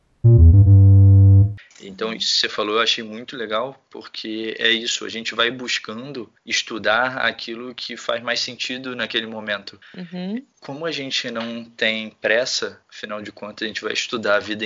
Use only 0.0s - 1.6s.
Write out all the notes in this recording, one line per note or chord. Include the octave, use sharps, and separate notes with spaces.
A#2
E2
G2
G2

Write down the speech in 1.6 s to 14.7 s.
Então, isso que você falou eu achei muito legal, porque é isso, a gente vai buscando estudar aquilo que faz mais sentido naquele momento. Uhum. Como a gente não tem pressa, afinal de contas, a gente vai estudar a vida